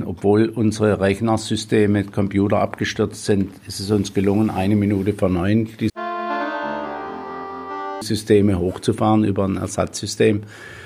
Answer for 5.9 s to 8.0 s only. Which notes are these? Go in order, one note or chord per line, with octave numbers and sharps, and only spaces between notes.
A3 F4
A3
D4
D4 D#4
D2
D3 G4
F2
F2
F2
D4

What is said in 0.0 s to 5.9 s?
Obwohl unsere Rechnersysteme, Computer abgestürzt sind, ist es uns gelungen, eine Minute vor neun die